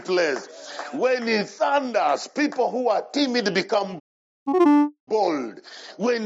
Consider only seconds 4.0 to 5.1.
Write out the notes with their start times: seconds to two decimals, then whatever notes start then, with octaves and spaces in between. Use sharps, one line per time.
4.47 C#4
4.53 F#4
4.59 F4
4.65 D4